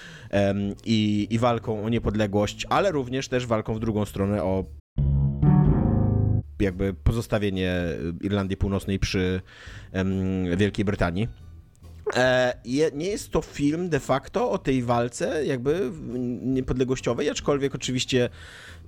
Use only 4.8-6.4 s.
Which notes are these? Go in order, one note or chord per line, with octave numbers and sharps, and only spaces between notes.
C#2
D3 F#3
G#1 D#2 G#2 C3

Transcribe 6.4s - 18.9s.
jakby pozostawienie Irlandii Północnej przy um, Wielkiej Brytanii. E, nie jest to film de facto o tej walce jakby niepodległościowej, aczkolwiek oczywiście